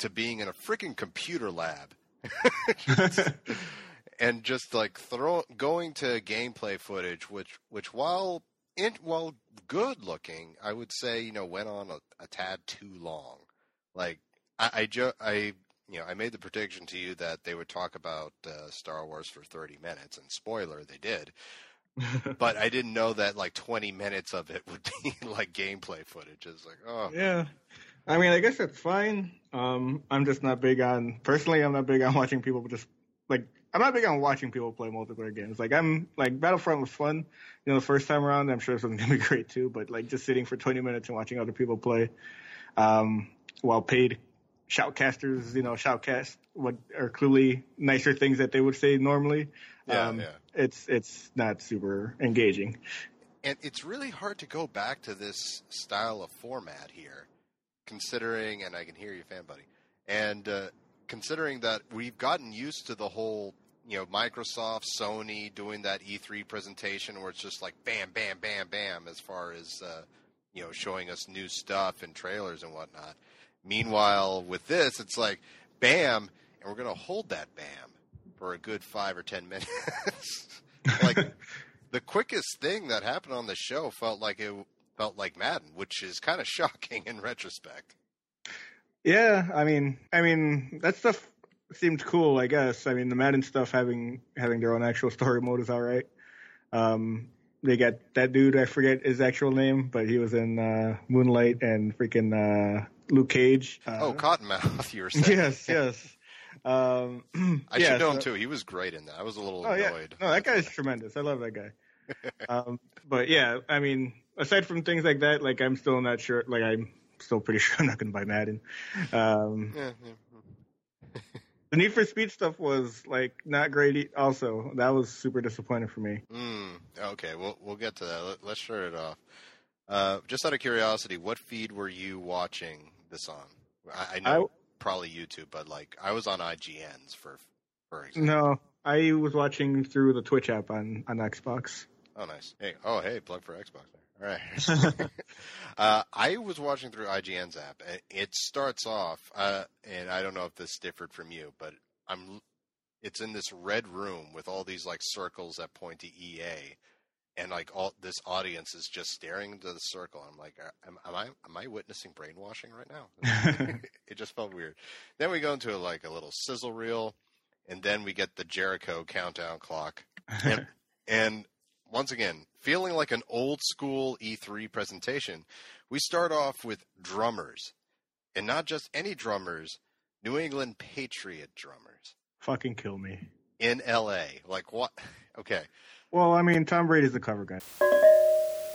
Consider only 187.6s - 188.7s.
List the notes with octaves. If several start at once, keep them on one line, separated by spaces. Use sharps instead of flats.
F#4 D5
D5
C#5 D#5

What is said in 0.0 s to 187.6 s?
to being in a freaking computer lab. and just like throw going to gameplay footage, which which while in, while good looking, I would say you know went on a, a tad too long. Like I I, jo- I you know I made the prediction to you that they would talk about uh, Star Wars for thirty minutes, and spoiler, they did. but I didn't know that like 20 minutes of it would be like gameplay footage. It's like, oh. Yeah. I mean, I guess that's fine. Um, I'm just not big on, personally, I'm not big on watching people just like I'm not big on watching people play multiplayer games. Like I'm like Battlefront was fun, you know, the first time around. I'm sure this one's gonna be great too. But like just sitting for 20 minutes and watching other people play, um, while paid shoutcasters, you know, shoutcast what are clearly nicer things that they would say normally. Yeah, um, yeah. It's it's not super engaging. And it's really hard to go back to this style of format here, considering. And I can hear you, fan buddy. And uh, considering that we've gotten used to the whole you know Microsoft, Sony doing that E3 presentation where it's just like bam, bam, bam, bam as far as uh, you know showing us new stuff and trailers and whatnot. Meanwhile, with this, it's like bam, and we're to hold that bam for a good five or ten minutes. like the quickest thing that happened on the show felt like it felt like Madden, which is kind of shocking in retrospect. Yeah, I mean, I mean that stuff seemed cool. I guess. I mean, the Madden stuff having having their own actual story mode is all right. Um, they got that dude. I forget his actual name, but he was in uh, Moonlight and freaking uh, Luke Cage. Uh, oh, Cottonmouth. You were saying. Yes, yes. Um, I yeah, should know so, him too. He was great in that. I was a little oh, annoyed. Yeah. No, that guy's tremendous. I love that guy. um, but yeah, I mean, aside from things like that, like I'm still not sure. Like I'm still pretty sure I'm not going to buy Madden. Um, yeah, yeah. The Need for Speed stuff was like not great. Also, that was super disappointing for me. Mm, okay, we'll we'll get to that. Let, us start it off. Uh, just out of curiosity, what feed were you watching this on? I, I know I, probably YouTube, but like I was on IGN's for for example. No, I was watching through the Twitch app on on Xbox. Oh, nice. Hey, oh, hey, plug for Xbox there. All right. uh, I was watching through IGN's app, and it starts off, uh, and I don't know if this differed from you, but I'm. It's in this red room with all these like circles that point to EA, and like all this audience is just staring into the circle. I'm like, am, am I am I witnessing brainwashing right now? it just felt weird. Then we go into like a little sizzle reel, and then we get the Jericho countdown clock, and, and once again, feeling like an old school E3 presentation, we start off with drummers, and not just any drummers, New England Patriot drummers Fucking kill me. in LA. Like what? Okay. Well, I mean, Tom Brady's the cover guy.